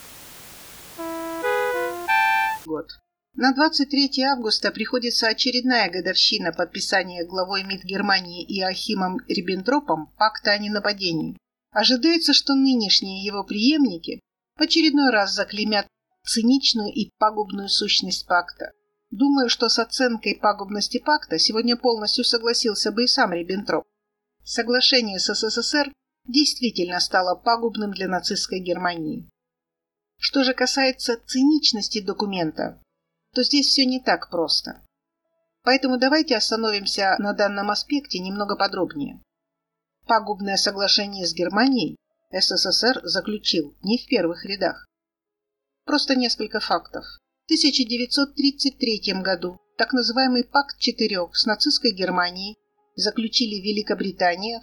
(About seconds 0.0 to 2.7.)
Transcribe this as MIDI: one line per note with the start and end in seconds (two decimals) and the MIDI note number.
0.99 1.41 64
1.43 1.73 68
1.43 1.89 71
1.74 2.04 65
2.08 2.47 79
2.08 2.54 81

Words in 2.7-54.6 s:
год. На 23 августа приходится очередная годовщина подписания главой МИД Германии Иохимом Риббентропом пакта о ненападении. Ожидается, что нынешние его преемники в очередной раз заклеймят циничную и пагубную сущность пакта. Думаю, что с оценкой пагубности пакта сегодня полностью согласился бы и сам Риббентроп. Соглашение с СССР действительно стало пагубным для нацистской Германии. Что же касается циничности документа, то здесь все не так просто. Поэтому давайте остановимся на данном аспекте немного подробнее. Пагубное соглашение с Германией СССР заключил не в первых рядах. Просто несколько фактов. 1933 году так называемый Пакт Четырех с нацистской Германией заключили Великобритания,